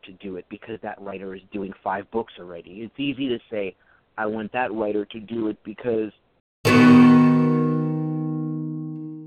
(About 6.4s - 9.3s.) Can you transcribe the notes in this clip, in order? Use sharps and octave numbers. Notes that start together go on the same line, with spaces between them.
D#3 B3 F#4